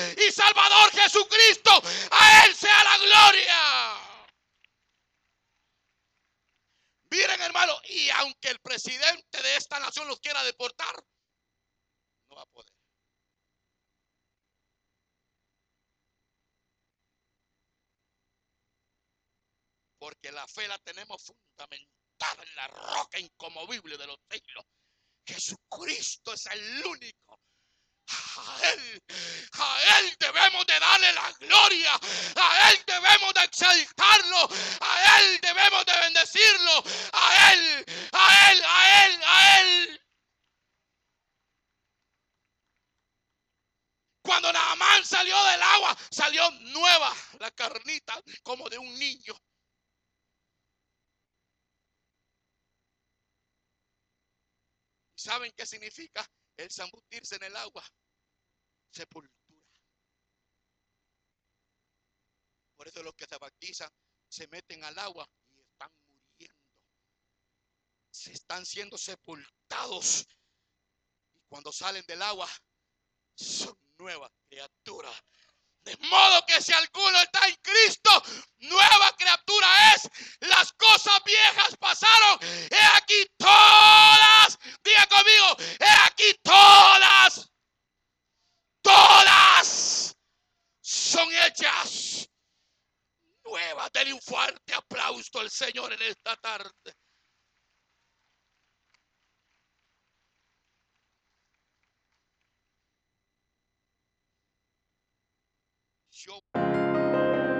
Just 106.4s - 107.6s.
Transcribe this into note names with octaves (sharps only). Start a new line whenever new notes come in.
F2 C#3 F3 G#3 C4 F4 F5
F4 F5
D#4 D#5
C4 C5
C4 C5
C5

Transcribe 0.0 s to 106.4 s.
y Salvador Jesucristo. A Él sea la gloria. Miren hermano, y aunque el presidente de esta nación los quiera deportar, no va a poder. porque la fe la tenemos fundamentada en la roca incomovible de los siglos. Jesucristo es el único. A Él, a Él debemos de darle la gloria, a Él debemos de exaltarlo, a Él debemos de bendecirlo, a Él, a Él, a Él, a Él. Cuando Naamán salió del agua, salió nueva la carnita como de un niño. ¿Saben qué significa el zambutirse en el agua? Sepultura. Por eso los que se bautizan se meten al agua y están muriendo. Se están siendo sepultados. Y cuando salen del agua, son nuevas criaturas. De modo que si alguno está en Cristo, nueva criatura es. Las cosas viejas pasaron. He aquí todas. Diga conmigo. He aquí todas. Todas son hechas nuevas. Denle un fuerte aplauso al Señor en esta tarde. Yo